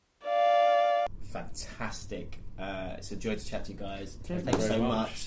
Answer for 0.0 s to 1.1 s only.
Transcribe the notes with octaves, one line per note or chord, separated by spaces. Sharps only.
D5 F5